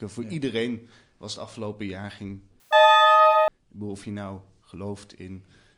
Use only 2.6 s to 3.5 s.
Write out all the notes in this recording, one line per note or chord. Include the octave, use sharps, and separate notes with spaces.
D#5 A5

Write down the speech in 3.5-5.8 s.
bedoel, of je nou gelooft in